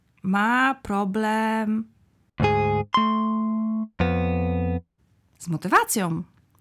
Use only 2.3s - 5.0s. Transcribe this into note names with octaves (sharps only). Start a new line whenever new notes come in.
D2 G#2 G#4
A3 C6
F2 B3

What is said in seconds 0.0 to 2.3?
Ma problem